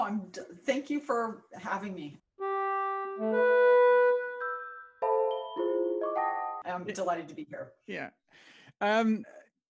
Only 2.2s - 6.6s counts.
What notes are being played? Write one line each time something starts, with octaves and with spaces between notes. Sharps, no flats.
G4
A3
B4
E6 G6
A4 C5 E5 F5 A5 B5
G7
E4 F4 G#4 C5
D#5 C#6 D6
F#5 G5 A5 D#6 A#6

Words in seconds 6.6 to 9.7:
I'm delighted to be here. Yeah. Um,